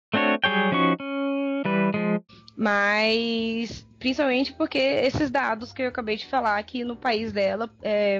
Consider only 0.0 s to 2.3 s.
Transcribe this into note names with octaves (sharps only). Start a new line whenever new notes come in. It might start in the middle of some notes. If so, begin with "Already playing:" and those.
A3 C4 D4 F#4 C#5
F#3 G3 G#4 C#5 G5
F3 C#4 D#4 F#4 C#6
C#4
E3 G3 B4
F3 G#3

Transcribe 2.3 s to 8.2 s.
Mas principalmente porque esses dados que eu acabei de falar que no país dela é